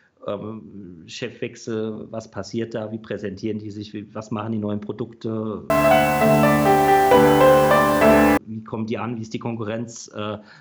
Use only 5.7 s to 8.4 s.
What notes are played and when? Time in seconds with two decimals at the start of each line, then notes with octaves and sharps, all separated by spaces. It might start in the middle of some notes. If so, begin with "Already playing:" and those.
Already playing: D2 D3 A3 C5 E5
5.84 E5
5.91 F#5
6.21 D2 D3 A3 E5
6.43 D5
6.65 G4
6.88 G4
7.11 D2 D3 A3 B4
7.41 C5
7.71 D5
8.01 D2 D3 A3 E5